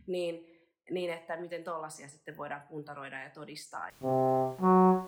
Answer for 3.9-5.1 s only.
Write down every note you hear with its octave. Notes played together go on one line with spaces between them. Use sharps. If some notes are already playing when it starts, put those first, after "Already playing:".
C3
F#3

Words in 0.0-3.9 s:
Niin, niin, että miten tollaisia sitten voidaan puntaroida ja todistaa